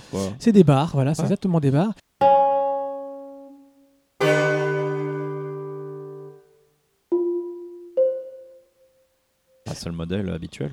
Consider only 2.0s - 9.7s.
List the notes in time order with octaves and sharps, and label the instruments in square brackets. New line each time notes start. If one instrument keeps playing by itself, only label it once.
[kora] C#4
[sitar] D3 B3 G4
[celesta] F4
C5